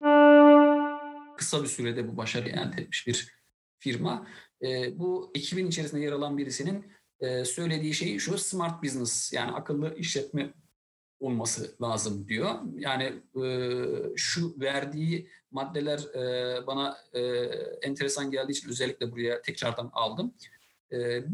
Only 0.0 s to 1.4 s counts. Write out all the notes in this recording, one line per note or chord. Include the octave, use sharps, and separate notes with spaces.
D4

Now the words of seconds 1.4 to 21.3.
kısa bir sürede bu başarı elde etmiş bir firma. E, bu ekibin içerisinde yer alan birisinin e, söylediği şey şu smart business yani akıllı işletme olması lazım diyor. Yani e, şu verdiği maddeler e, bana e, enteresan geldiği için özellikle buraya tekrardan aldım. E,